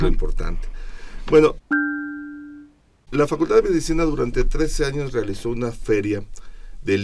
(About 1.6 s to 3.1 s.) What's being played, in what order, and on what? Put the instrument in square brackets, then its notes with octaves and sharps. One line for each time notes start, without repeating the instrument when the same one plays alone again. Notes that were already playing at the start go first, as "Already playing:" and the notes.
[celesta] D4 F6 G6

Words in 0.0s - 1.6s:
lo importante. Bueno,